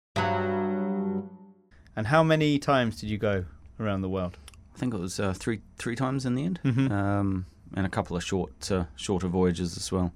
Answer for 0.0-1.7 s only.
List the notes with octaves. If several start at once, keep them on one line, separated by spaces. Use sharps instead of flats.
G2 F#3